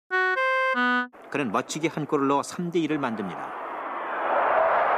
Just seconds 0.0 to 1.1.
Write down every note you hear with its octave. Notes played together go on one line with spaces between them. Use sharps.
F#4
C5
B3